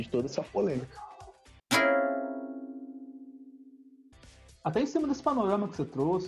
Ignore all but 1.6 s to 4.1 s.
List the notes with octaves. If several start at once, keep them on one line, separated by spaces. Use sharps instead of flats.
C4 C#4 E4 F4 G#4 A#4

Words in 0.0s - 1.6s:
de toda essa polêmica.